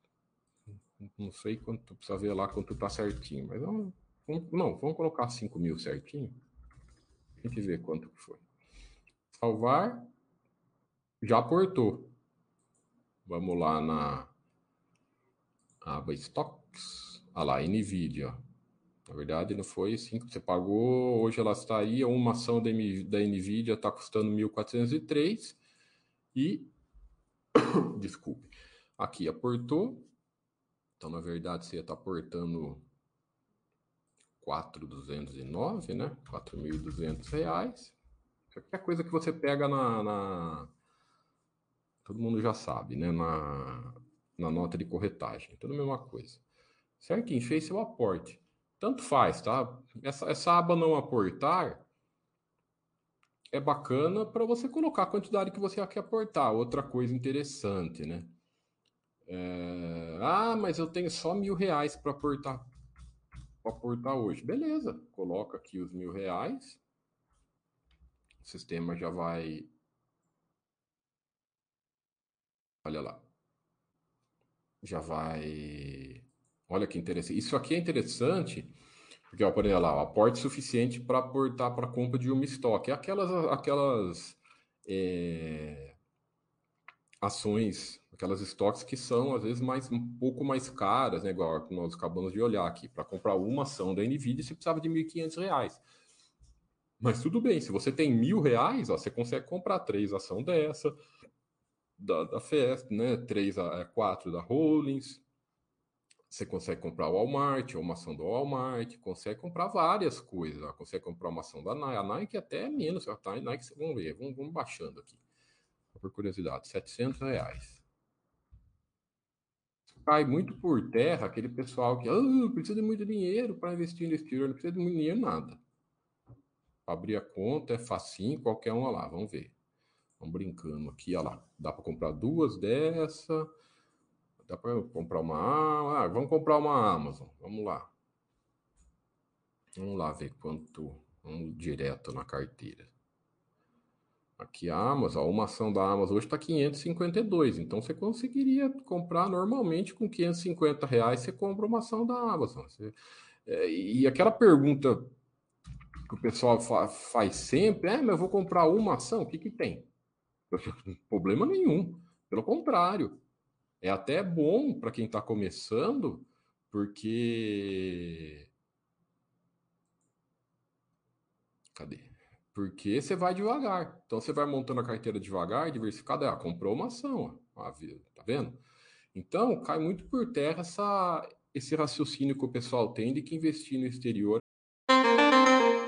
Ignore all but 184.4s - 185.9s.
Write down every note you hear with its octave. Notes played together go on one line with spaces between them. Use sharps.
C4
A#3
D4
C4
C4
A#3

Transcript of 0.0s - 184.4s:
Não sei quanto, precisa ver lá quanto tá certinho, mas não, não, vamos colocar 5 mil certinho. A gente vê quanto que foi. Salvar. Já aportou. Vamos lá na aba Stocks. Olha lá, NVIDIA. Na verdade, não foi 5 você pagou. Hoje ela estaria. Uma ação da, NVIDIA está custando 1.403. E. Desculpe. Aqui aportou. Então, na verdade, você ia estar tá aportando 4.209, né? 4.200 reais. Qualquer coisa que você pega na, na, todo mundo já sabe, né? Na, na nota de corretagem, tudo a mesma coisa. Certinho, fez seu aporte. Tanto faz, tá? Essa, essa aba não aportar é bacana para você colocar a quantidade que você quer aportar. Outra coisa interessante, né? É... Ah, mas eu tenho só mil reais para aportar, pra aportar hoje. Beleza, coloca aqui os mil reais. O sistema já vai. Olha lá. Já vai. Olha que interessante. Isso aqui é interessante porque, ó, por exemplo, lá, o aporte suficiente para aportar para compra de uma estoque. É aquelas, aquelas é, ações, aquelas estoques que são, às vezes, mais, um pouco mais caras, né? Igual nós acabamos de olhar aqui. Para comprar uma ação da NVIDIA, você precisava de R$ 1.500. Mas tudo bem, se você tem mil reais, ó, você consegue comprar três ações dessa, da, da né? Três, é, quatro da Holdings, você consegue comprar o Walmart, ou uma ação do Walmart, consegue comprar várias coisas. Né? Consegue comprar uma ação da Nike. A Nike até é menos. A Nike, vamos ver, vamos, vamos baixando aqui. Por curiosidade, 700 reais. Cai muito por terra aquele pessoal que ah, precisa de muito dinheiro para investir no exterior, não precisa de muito dinheiro nada. Abrir a conta é facinho, qualquer uma lá, vamos ver. Vamos brincando aqui, olha lá. Dá para comprar duas dessa Dá para comprar uma. Ah, vamos comprar uma Amazon. Vamos lá. Vamos lá ver quanto. Vamos direto na carteira. Aqui a Amazon, uma ação da Amazon hoje está 552. Então você conseguiria comprar normalmente com 550 reais. Você compra uma ação da Amazon. Você, é, e aquela pergunta que o pessoal fa faz sempre: é, mas eu vou comprar uma ação, o que, que tem? Problema nenhum. Pelo contrário, é até bom para quem está começando, porque. Cadê? Porque você vai devagar. Então você vai montando a carteira devagar, diversificada. Ah, comprou uma ação, ó. tá vendo? Então cai muito por terra essa, esse raciocínio que o pessoal tem de que investir no exterior